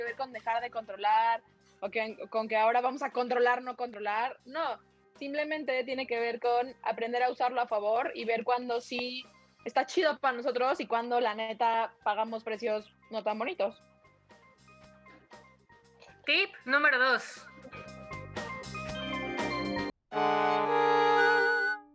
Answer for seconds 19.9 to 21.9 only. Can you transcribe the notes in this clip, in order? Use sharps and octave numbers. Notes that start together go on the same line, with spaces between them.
D3 G#3 F#5
G#4 A#4
F#6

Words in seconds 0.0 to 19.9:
ver con dejar de controlar o que- con que ahora vamos a controlar, no controlar, no, simplemente tiene que ver con aprender a usarlo a favor y ver cuando sí está chido para nosotros y cuando la neta pagamos precios no tan bonitos. Tip número dos.